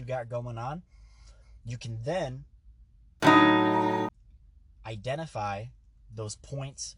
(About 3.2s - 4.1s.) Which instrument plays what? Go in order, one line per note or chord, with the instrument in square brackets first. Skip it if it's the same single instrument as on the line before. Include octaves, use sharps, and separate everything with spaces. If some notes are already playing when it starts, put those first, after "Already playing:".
[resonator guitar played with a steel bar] A2 F#3 D#4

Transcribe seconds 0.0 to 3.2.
got going on, you can then